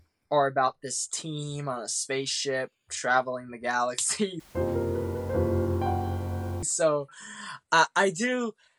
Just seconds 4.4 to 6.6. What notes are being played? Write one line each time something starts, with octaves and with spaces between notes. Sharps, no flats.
F#1 F2 C3 C5
A#4
B4
B4
C5
F#1 F2 C3 B4
G5
F#5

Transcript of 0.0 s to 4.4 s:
are about this team on a spaceship traveling the galaxy.